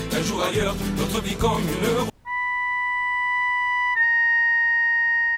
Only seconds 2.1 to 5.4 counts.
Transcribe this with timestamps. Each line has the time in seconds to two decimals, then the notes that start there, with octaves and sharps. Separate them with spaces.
2.27 B5
3.96 A#5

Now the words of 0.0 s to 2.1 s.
un jour ailleurs, notre vie comme une